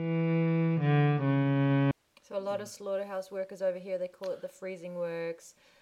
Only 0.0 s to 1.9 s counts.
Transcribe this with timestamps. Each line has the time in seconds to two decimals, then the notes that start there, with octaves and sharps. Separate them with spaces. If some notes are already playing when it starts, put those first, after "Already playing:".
Already playing: E3
0.80 D3
1.24 C#3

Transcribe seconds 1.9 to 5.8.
So a lot of slaughterhouse workers over here, they call it the freezing works.